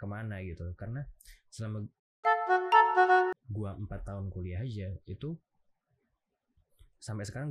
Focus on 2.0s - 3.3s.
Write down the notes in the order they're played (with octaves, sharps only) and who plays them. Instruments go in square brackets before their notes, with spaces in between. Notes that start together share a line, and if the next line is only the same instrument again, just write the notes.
[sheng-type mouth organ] A4 [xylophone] F5
[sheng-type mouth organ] F#4
[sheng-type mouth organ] A4 [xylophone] A#5
[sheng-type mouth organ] F#4
F#4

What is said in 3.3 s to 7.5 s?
gue empat tahun kuliah aja itu sampai sekarang